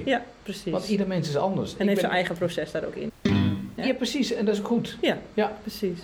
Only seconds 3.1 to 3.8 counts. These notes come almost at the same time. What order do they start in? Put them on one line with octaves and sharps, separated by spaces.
G3 G2 B2 D#3